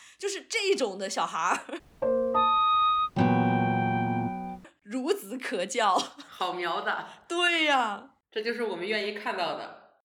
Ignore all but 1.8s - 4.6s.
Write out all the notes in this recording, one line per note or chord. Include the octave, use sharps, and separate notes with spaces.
A#3 C5
A5 D#6
E2 A#2 F#3 B3 F#4 G5